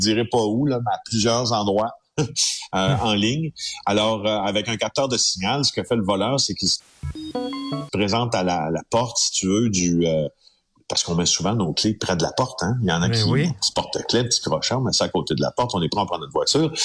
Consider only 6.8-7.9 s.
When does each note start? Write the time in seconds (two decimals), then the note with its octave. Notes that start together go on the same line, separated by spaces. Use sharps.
7.03 E2 C#3
7.15 D#4
7.35 B3 C#4 B4 F#5
7.53 C6
7.72 D3 E5 C#6